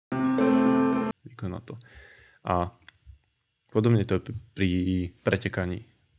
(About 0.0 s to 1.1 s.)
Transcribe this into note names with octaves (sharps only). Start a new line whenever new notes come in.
C3
A3 C4
C3
A3 C4